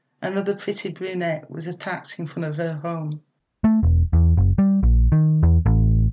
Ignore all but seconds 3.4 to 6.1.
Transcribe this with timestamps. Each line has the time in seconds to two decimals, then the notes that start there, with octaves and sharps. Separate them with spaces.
3.64 A3
3.83 E1
4.13 E2
4.37 F#1
4.58 G3
4.83 A#1
5.12 D#3
5.43 E2
5.66 A1